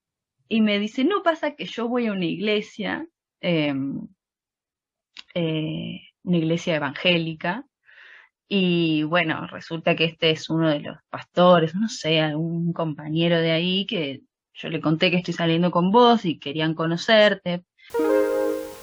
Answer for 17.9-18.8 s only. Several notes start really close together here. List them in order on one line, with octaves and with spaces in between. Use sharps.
A#4 D#4 G#4 C5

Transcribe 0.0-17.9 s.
Y me dice, no pasa que yo voy a una iglesia, eh, eh, una iglesia evangélica, y bueno, resulta que este es uno de los pastores, no sé, algún compañero de ahí que yo le conté que estoy saliendo con vos y querían conocerte,